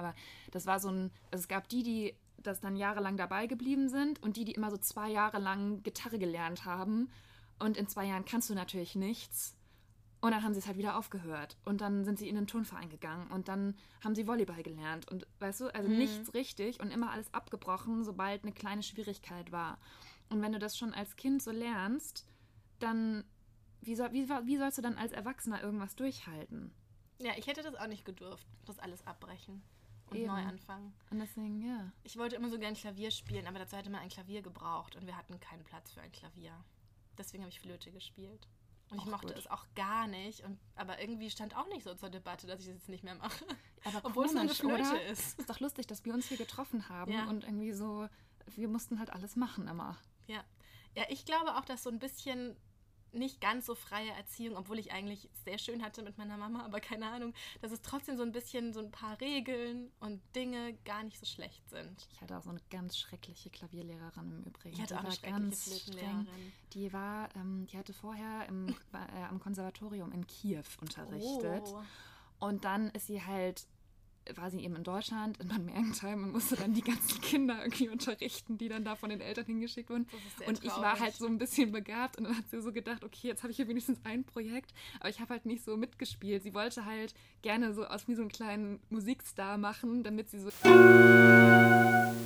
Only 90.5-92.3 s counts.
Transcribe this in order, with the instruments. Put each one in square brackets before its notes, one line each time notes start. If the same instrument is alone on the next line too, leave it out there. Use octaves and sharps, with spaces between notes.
[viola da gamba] A#2 [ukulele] F4 F#4 [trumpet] F#5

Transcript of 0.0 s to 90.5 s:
Aber das war so ein, also es gab die, die das dann jahrelang dabei geblieben sind und die, die immer so zwei Jahre lang Gitarre gelernt haben. Und in zwei Jahren kannst du natürlich nichts. Und dann haben sie es halt wieder aufgehört. Und dann sind sie in den Turnverein gegangen. Und dann haben sie Volleyball gelernt. Und weißt du, also mhm. nichts richtig und immer alles abgebrochen, sobald eine kleine Schwierigkeit war. Und wenn du das schon als Kind so lernst, dann wie, soll, wie, wie sollst du dann als Erwachsener irgendwas durchhalten? Ja, ich hätte das auch nicht gedurft, das alles abbrechen und Eben. neu anfangen. Und deswegen, ja. Ich wollte immer so gern Klavier spielen, aber dazu hätte man ein Klavier gebraucht und wir hatten keinen Platz für ein Klavier. Deswegen habe ich Flöte gespielt. Und ich mochte gut. es auch gar nicht. Und, aber irgendwie stand auch nicht so zur Debatte, dass ich das jetzt nicht mehr mache. Aber Obwohl es eine Flöte oder? ist. Ist doch lustig, dass wir uns hier getroffen haben ja. und irgendwie so, wir mussten halt alles machen immer. Ja. Ja, ich glaube auch, dass so ein bisschen nicht ganz so freie Erziehung, obwohl ich eigentlich sehr schön hatte mit meiner Mama, aber keine Ahnung, dass es trotzdem so ein bisschen so ein paar Regeln und Dinge gar nicht so schlecht sind. Ich hatte auch so eine ganz schreckliche Klavierlehrerin im Übrigen. Ich hatte die auch eine schreckliche Flötenlehrerin. Die war, ähm, die hatte vorher im, äh, am Konservatorium in Kiew unterrichtet. Oh. Und dann ist sie halt war sie eben in Deutschland, in Bad Mergentheim und musste dann die ganzen Kinder irgendwie unterrichten, die dann da von den Eltern hingeschickt wurden. Und ich war halt so ein bisschen begabt und dann hat sie so gedacht, okay, jetzt habe ich hier wenigstens ein Projekt, aber ich habe halt nicht so mitgespielt. Sie wollte halt gerne so aus wie so einen kleinen Musikstar machen, damit sie so